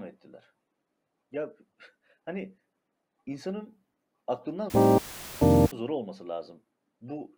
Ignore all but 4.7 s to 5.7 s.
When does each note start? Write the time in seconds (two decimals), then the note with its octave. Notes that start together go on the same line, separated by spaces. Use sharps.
4.74 A2 G3 C4 D#4 G4
5.41 F2 C3 D#3 A#3 D4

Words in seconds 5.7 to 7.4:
zoru olması lazım bu